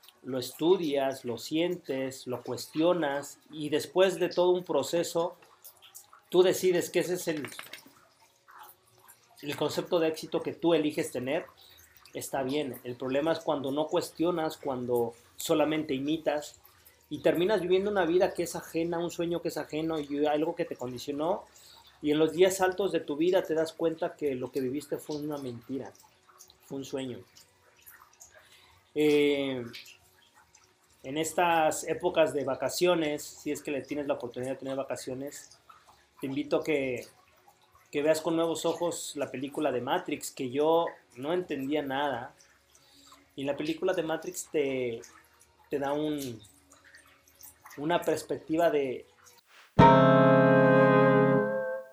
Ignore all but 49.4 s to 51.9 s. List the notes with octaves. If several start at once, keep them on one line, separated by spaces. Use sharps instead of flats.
C#3 F3 G#3 A3 C4 A#4 C5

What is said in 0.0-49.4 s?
estudias, lo sientes, lo cuestionas y después de todo un proceso, tú decides que ese es el, el concepto de éxito que tú eliges tener, está bien. El problema es cuando no cuestionas, cuando solamente imitas y terminas viviendo una vida que es ajena, un sueño que es ajeno y algo que te condicionó. Y en los días altos de tu vida te das cuenta que lo que viviste fue una mentira, fue un sueño. Eh, en estas épocas de vacaciones, si es que le tienes la oportunidad de tener vacaciones, te invito a que, que veas con nuevos ojos la película de Matrix, que yo no entendía nada. Y la película de Matrix te, te da un, una perspectiva de,